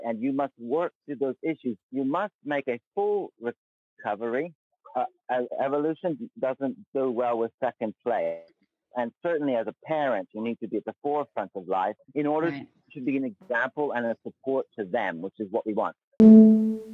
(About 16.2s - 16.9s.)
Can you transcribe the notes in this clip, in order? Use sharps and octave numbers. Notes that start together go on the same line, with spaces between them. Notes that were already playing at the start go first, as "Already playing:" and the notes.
Already playing: A3